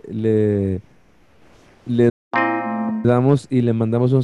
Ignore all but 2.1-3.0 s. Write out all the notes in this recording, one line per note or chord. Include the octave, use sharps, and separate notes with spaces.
A#2 C4 E4 D#5
A3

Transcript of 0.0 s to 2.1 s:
le, le